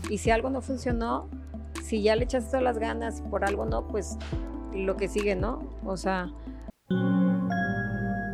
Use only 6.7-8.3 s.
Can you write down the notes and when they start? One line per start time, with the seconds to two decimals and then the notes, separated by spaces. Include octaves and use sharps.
6.91 A#2 F#3 C4 C#4
7.50 G#1 A#2 G3 F5 G#6